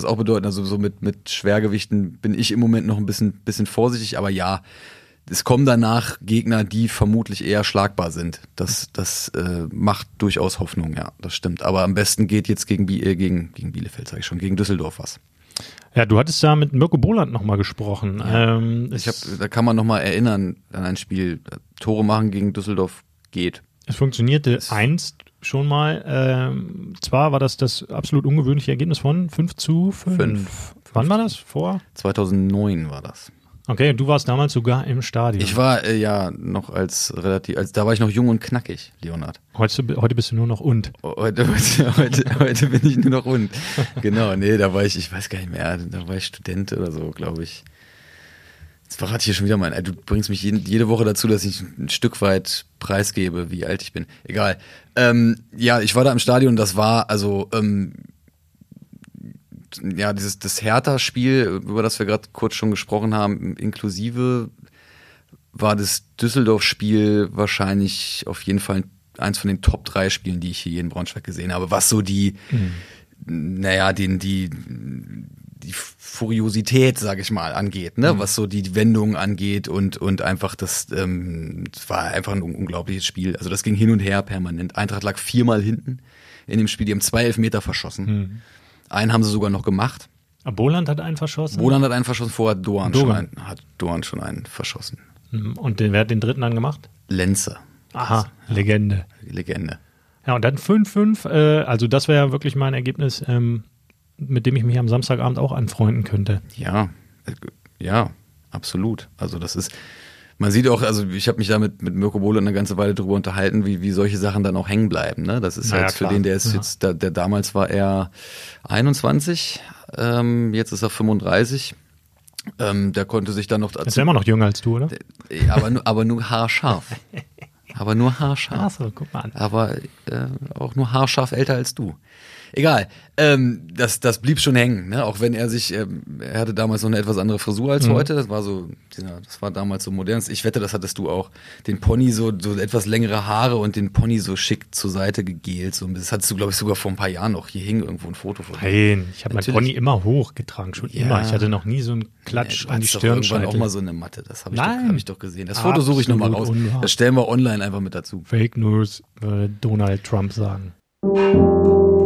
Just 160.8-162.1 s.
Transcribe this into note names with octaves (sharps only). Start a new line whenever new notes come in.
G3
F2
G3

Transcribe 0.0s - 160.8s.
auch bedeuten. Also so mit mit Schwergewichten bin ich im Moment noch ein bisschen bisschen vorsichtig, aber ja, es kommen danach Gegner, die vermutlich eher schlagbar sind. Das, das äh, macht durchaus Hoffnung, ja, das stimmt. Aber am besten geht jetzt gegen, Bi- äh, gegen, gegen Bielefeld, sage ich schon, gegen Düsseldorf was. Ja, du hattest da mit Mirko Boland nochmal gesprochen. Ähm, Ich es, hab, da kann man noch mal erinnern an ein Spiel. Tore machen gegen Düsseldorf geht. es funktionierte einst schon mal. Ähm, zwar war das das absolut ungewöhnliche Ergebnis von 5 zu 5. Fünf. Wann war das? Vor? 2009 war das. Okay, du warst damals sogar im Stadion. Ich war äh, ja noch als relativ, als da war ich noch jung und knackig, Leonard. heute, heute bist du nur noch und. Heute, heute, heute, heute bin ich nur noch rund. Genau, nee, da war ich, ich weiß gar nicht mehr, da war ich Student oder so, glaube ich. Jetzt verrate ich hier schon wieder mein, du bringst mich jeden, jede Woche dazu, dass ich ein Stück weit preisgebe, wie alt ich bin. Egal. Ähm, ja, ich war da im Stadion, das war also ähm, ja dieses das Hertha-Spiel, über das wir gerade kurz schon gesprochen haben, inklusive war das Düsseldorf-Spiel wahrscheinlich auf jeden Fall eins von den Top drei Spielen, die ich hier in Braunschweig gesehen habe. Was so die, naja, den, die, die Furiosität, sage ich mal, angeht, ne? Was so die Wendungen angeht und, und einfach das, ähm, es war einfach ein un- unglaubliches Spiel. Also das ging hin und her permanent. Eintracht lag viermal hinten in dem Spiel, die haben zwei Elfmeter verschossen. Einen haben sie sogar noch gemacht. Ah, Boland hat einen verschossen. Wohland hat einen verschossen, vorher hat Doan, Doan. schon einen, hat Doan schon einen verschossen. Mhm. Und den, wer hat den dritten dann gemacht? Lenze. Aha, Legende. Legende. Ja, und dann 5-5. Äh, also das wäre ja wirklich mal ein Ergebnis, ähm, mit dem ich mich am Samstagabend auch anfreunden könnte. Ja, äh, ja, absolut. Also das ist, man sieht auch, also ich habe mich da mit, mit Mirko Bohle eine ganze Weile drüber unterhalten, wie, wie solche Sachen dann auch hängen bleiben. Ne? Das ist Na ja, halt für klar. den, der ist Ja. jetzt, der, der damals war er 21, ähm, jetzt ist er 35. Ähm, der konnte sich dann noch Ist ja immer noch jünger als du, oder? Äh, aber, nur- aber nur haarscharf. Aber nur haarscharf. Achso, guck mal an. Aber äh, auch nur haarscharf älter als du. Egal, ähm, das, das blieb schon hängen, ne? auch wenn er sich, ähm, er hatte damals noch eine etwas andere Frisur als Mhm. heute, das war so, das war damals so modern. Ich wette, das hattest du auch. Den Pony so, so etwas längere Haare und den Pony so schick zur Seite gegelt. So. Das hattest du, glaube ich, sogar vor ein paar Jahren noch. Hier hing irgendwo ein Foto von. Nein, ich habe mein Natürlich. Pony immer hochgetragen, schon Ja. immer. Ich hatte noch nie so einen Klatsch Du an die Stirn. irgendwann auch mal so eine Matte, das habe ich, doch- hab ich doch gesehen. Das Foto suche ich nochmal raus. Unwahr. Das stellen wir online einfach mit dazu. Fake News, würde Donald Trump sagen.